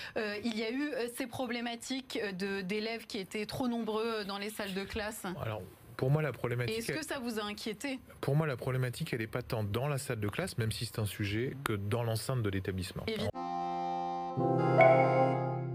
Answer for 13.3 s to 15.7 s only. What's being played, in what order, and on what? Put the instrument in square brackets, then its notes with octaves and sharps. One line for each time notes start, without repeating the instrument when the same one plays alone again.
[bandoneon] F3 C4
[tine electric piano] C3 E3 F4 [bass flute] C4
[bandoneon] D#3 G#4 F5
[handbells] E5 F#5 C#7